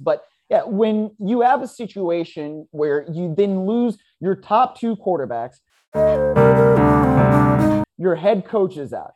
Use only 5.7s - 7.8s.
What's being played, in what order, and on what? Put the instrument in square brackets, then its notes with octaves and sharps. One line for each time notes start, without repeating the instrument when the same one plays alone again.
[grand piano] D2 [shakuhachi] D#5
[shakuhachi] C5
[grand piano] C3 G3 [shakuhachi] A#4
[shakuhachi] A#4
[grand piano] D2 [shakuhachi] D4
[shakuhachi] C4
[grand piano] C3 G3
[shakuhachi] D4
[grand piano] G#2 [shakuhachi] D#4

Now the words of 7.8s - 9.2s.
your head coach is out.